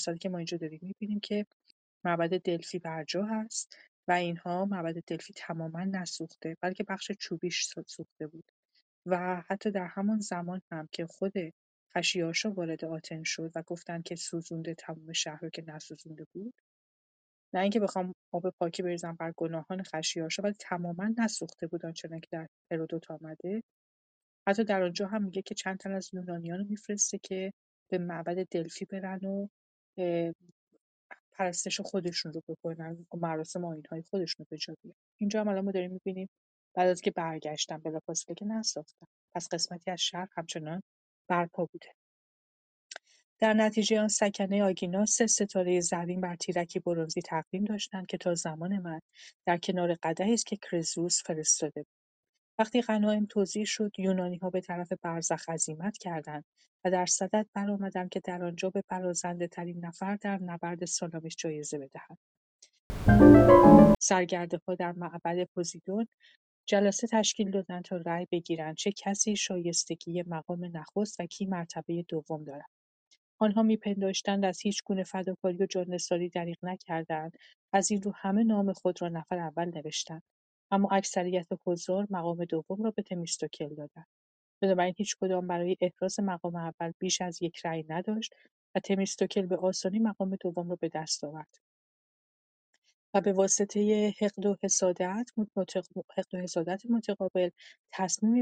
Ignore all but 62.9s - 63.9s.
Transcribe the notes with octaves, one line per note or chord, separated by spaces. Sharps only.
A#1 F#2 A#2 G#3 F5 G6
D4 F4 G4 C5 D5
E5
F4 B4 C#5 B5 C6
E3 G#3 A3 D4 A4 G#5
D5